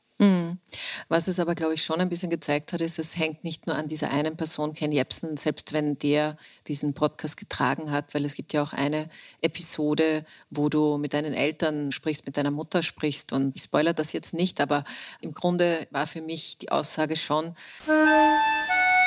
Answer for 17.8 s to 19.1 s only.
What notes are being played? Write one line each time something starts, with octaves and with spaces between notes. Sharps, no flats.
D#4
A5
F#5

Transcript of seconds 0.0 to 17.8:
Mhm. Was es aber, glaube ich, schon ein bisschen gezeigt hat, ist, es hängt nicht nur an dieser einen Person, Ken Jebsen, selbst wenn der diesen Podcast getragen hat, weil es gibt ja auch eine Episode, wo du mit deinen Eltern sprichst, mit deiner Mutter sprichst und ich spoilere das jetzt nicht, aber im Grunde war für mich die Aussage schon,